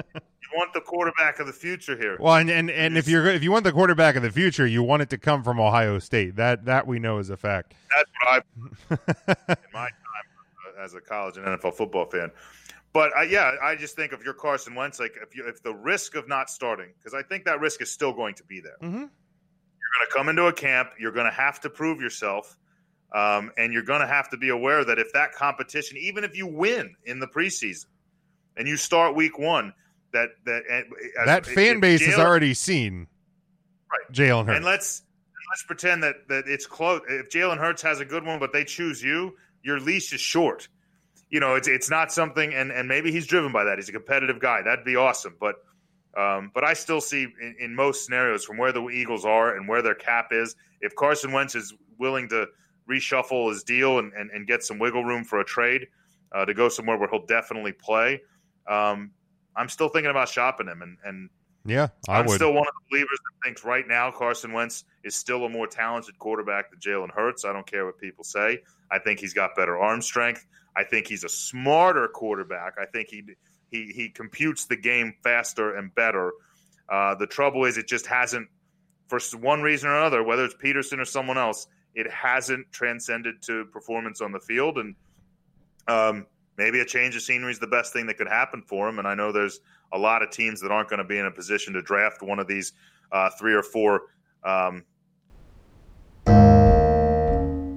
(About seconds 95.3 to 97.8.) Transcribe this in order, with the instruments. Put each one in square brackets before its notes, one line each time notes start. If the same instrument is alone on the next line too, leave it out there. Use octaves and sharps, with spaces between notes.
[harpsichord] D#2 [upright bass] G#2
[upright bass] D3 A3
C#4